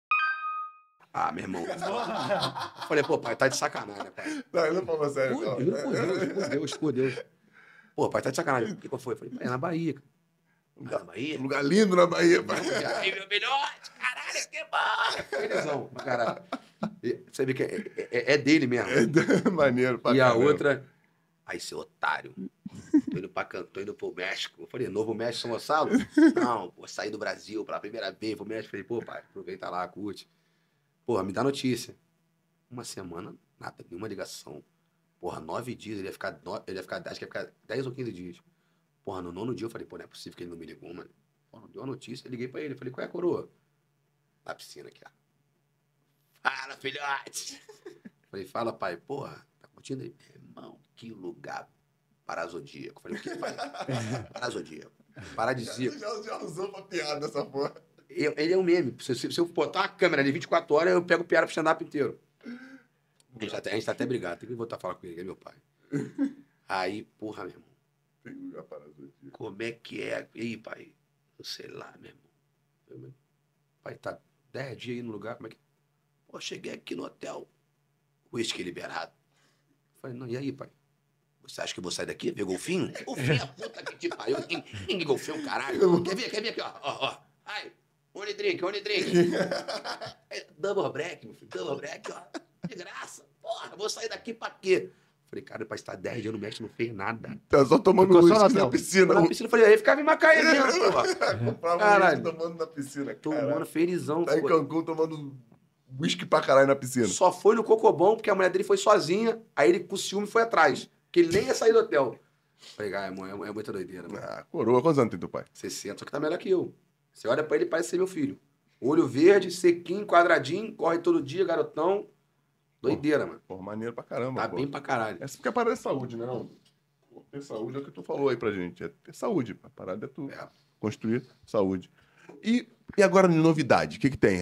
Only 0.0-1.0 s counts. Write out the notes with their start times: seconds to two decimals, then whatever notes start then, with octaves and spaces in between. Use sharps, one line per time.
0.11 D#6
0.19 G6
0.27 D#6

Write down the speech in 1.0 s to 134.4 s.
Ah, meu irmão. Falei, pô, pai, tá de sacanagem, né, pai? Não, ele não falou sério, não. juro por Deus, por Deus, por Deus. Pô, pai, tá de sacanagem. O que que foi? Eu falei, pai, é na Bahia. Ah, na Bahia? Lugar lindo na Bahia, pai. Meu melhote, caralho, que bom! Felizão, caralho. E Você vê que é, é- é dele mesmo. Maneiro pra e a caramba. outra, aí, seu otário, tô indo, pra, tô indo pro México. Eu falei, Novo México, São Gonçalo? Não, pô, saí do Brasil pela primeira vez pro México. Falei, pô, pai, aproveita lá, curte. Porra, me dá notícia. Uma semana, nada, nenhuma ligação. Porra, nove dias, ele ia ficar, no- ele ia ficar, acho que ia ficar dez ou quinze dias. Porra, no nono dia eu falei, pô, não é possível que ele não me ligou, mano. Pô, não deu a notícia, eu liguei pra ele. Falei, qual é a coroa? Na piscina aqui, ó. Fala, filhote! Falei, fala, pai. Porra, curtindo? Irmão, que lugar parazodíaco. Falei, o que, pai? Parazodíaco. Paradisíaco. Já, já usou pra piada essa porra. Eu- ele é um meme. Se, se- se eu botar uma câmera ali 24 horas, eu pego piada pro stand-up inteiro. A gente, tá até, a gente tá até brigado. Tem que voltar a falar com ele, que é meu pai. Aí, porra, meu irmão. Tem lugar para as outras. Como é que é? E aí, pai? Eu sei lá, meu irmão. Eu, pai, tá 10 dias aí no lugar, como é que. Pô, cheguei aqui no hotel. Uísque liberado. Falei, não, e aí, pai? Você acha que eu vou sair daqui? Ver golfinho? Golfinho, é a puta que te pariu. Quem, quem que golfinho, caralho? Quer ver? Quer ver aqui, ó? Ó, ó. Ai, only drink, only drink. É, double break, meu filho, double break, ó. De graça. Porra, vou sair daqui pra quê? Falei, cara, pai, estar 10 dias no México não fez nada. Tá só tomando Ficou só uísque na na piscina. Na piscina, eu falei, aí ficava em Macaé mesmo, porra. Comprava tomando na piscina. Tomando felizão. Tá em pô. Cancún tomando uísque pra caralho na piscina. Só foi no Cocobão, porque a mulher dele foi sozinha, aí ele com ciúme foi atrás. Que ele nem ia sair do hotel. Falei, cara, é, é muita doideira, mano. Ah, coroa, quantos anos tem teu pai? 60, só que tá melhor que eu. Você olha pra ele, parece ser meu filho. Olho verde, sequinho, quadradinho, corre todo dia, garotão. Doideira, mano. Pô, maneiro pra caramba. Tá pô. bem pra caralho. Essa porque a parada é saúde, né? não? Pô, Ter saúde é o que tu falou aí pra gente. É ter saúde. A parada é tu É. construir saúde. E, e agora, novidade, o que, que tem?